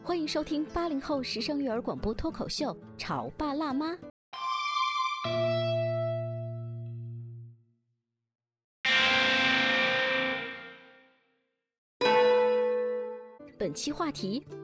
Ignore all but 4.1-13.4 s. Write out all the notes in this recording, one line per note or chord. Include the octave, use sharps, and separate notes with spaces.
C6 D6
A#2 E5
A#3 C4
A3 B4